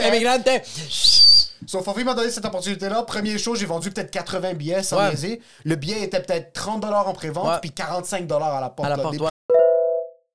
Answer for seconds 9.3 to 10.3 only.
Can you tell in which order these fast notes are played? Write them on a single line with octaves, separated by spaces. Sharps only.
B4 E5 C5